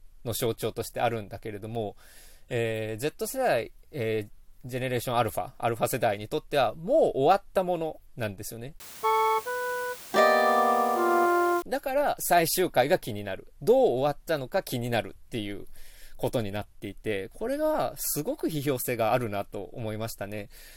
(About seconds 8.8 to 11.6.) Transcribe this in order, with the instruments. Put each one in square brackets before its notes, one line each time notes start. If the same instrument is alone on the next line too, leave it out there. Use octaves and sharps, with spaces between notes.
[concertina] A4 C#6
B4
[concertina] A#3 B3 [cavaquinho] G4 D5 D#5
[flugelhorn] F4